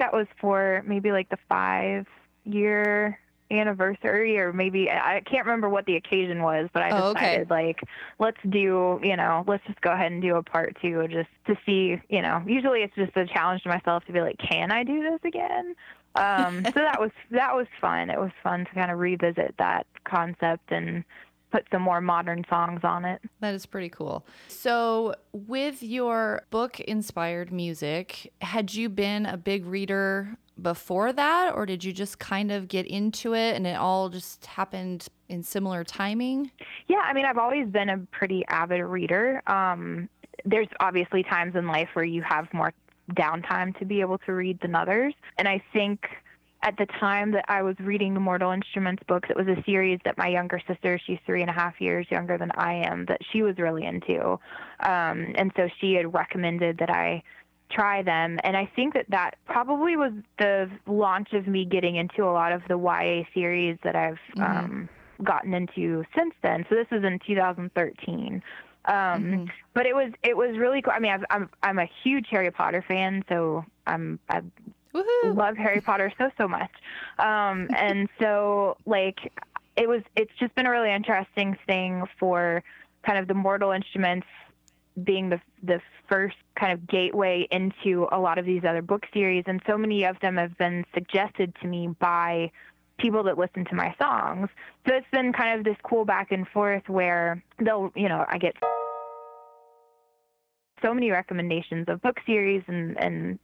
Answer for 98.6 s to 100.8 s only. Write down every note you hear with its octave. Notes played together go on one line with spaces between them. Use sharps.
A#4 D5 F5 F#5 A#5 D#6